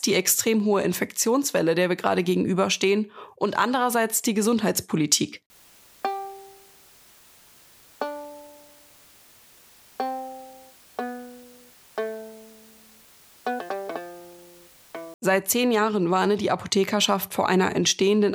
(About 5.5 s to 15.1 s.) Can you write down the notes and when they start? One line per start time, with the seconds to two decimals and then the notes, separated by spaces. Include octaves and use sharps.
6.05 G4
8.01 D4
10.00 C4
10.99 B3
11.98 A3
13.46 B3
13.60 F3
13.70 G3
13.89 E3
13.96 F3
14.95 E3